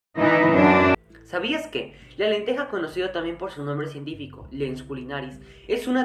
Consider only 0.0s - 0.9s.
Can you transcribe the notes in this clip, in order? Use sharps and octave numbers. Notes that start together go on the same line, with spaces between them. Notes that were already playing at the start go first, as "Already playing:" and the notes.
E3 D#4
F#2 D4